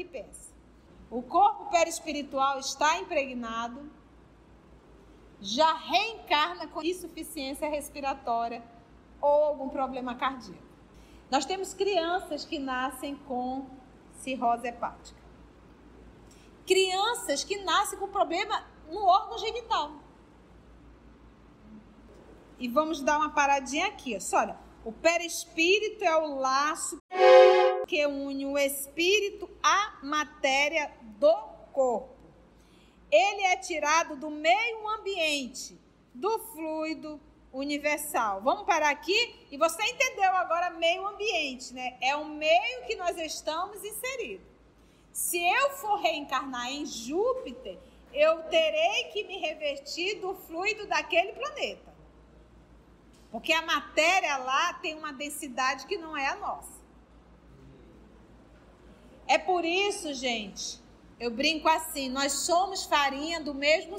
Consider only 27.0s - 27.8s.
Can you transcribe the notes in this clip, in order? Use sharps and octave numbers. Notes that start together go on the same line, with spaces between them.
F#4 G#4 C5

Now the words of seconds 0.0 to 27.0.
pensa. O corpo perispiritual está impregnado já reencarna com insuficiência respiratória ou algum problema cardíaco. Nós temos crianças que nascem com cirrose hepática. Crianças que nascem com problema no órgão genital. E vamos dar uma paradinha aqui. Olha, o perispírito é o laço